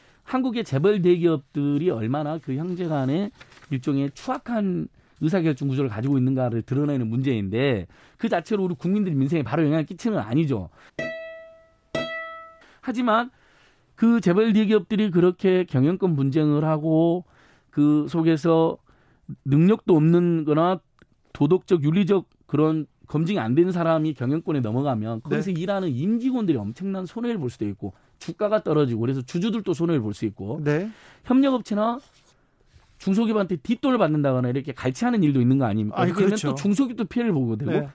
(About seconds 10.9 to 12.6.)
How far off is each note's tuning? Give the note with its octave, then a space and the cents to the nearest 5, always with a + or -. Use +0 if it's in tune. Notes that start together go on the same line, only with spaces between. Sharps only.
E5 -15
E5 -10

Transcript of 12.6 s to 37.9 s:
하지만 그 재벌 대기업들이 그렇게 경영권 분쟁을 하고 그 속에서 능력도 없는 거나 도덕적 윤리적 그런 검증이 안 된 사람이 경영권에 넘어가면 거기서 네. 일하는 임직원들이 엄청난 손해를 볼 수도 있고 주가가 떨어지고 그래서 주주들도 손해를 볼 수 있고 네. 협력업체나 중소기업한테 뒷돈을 받는다거나 이렇게 갈취하는 일도 있는 거 아닙니까? 아니, 그러면 그렇죠. 또 중소기업도 피해를 보게 되고 네.